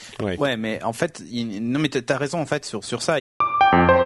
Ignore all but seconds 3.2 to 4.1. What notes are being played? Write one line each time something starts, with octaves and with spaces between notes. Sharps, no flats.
D6
G5
F2
C5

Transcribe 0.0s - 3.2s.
Ouais. mais en fait, non, mais t'as raison en fait sur sur ça.